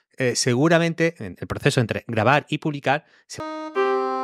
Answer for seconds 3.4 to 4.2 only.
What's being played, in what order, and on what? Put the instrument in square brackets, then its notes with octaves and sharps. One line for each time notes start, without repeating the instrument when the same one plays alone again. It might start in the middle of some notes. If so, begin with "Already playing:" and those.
Already playing: [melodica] D#4
[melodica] C4 [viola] G4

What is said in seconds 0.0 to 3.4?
eh, seguramente en el proceso entre grabar y publicar se